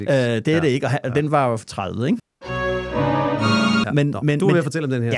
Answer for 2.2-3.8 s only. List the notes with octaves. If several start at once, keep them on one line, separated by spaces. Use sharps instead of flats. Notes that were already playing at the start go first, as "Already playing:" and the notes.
B1 F#3 C#5
C#3 D4 D#4 B4
A2 C#3 G3 C#6 D#6 F6